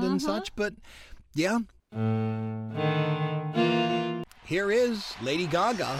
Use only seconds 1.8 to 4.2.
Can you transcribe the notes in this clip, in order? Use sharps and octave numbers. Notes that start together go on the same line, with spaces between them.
A2
D3 D#3
E3 A#3 F4